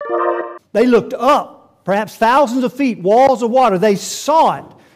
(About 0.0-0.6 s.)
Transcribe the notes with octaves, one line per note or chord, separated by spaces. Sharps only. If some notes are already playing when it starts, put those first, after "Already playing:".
F4 A#4 C5 D5 D#5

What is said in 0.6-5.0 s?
They looked up, perhaps thousands of feet, walls of water. They saw it.